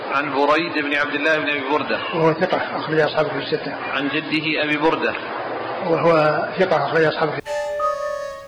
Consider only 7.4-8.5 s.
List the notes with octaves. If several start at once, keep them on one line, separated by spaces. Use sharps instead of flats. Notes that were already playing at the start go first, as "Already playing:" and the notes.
G#4 D5 A5
C#5 D#5 D#6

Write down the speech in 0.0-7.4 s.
عن بريد بن عبد الله بن أبي بردة. وهو ثقة أخرج أصحاب الكتب الستة. عن جده أبي بردة. وهو ثقة أخرج أصحاب الكتب